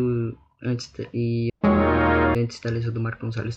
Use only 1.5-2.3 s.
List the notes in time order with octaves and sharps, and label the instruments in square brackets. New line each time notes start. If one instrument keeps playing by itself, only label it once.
[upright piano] E1 [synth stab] G#3 [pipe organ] A#3 D#4 F4 [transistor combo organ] C#5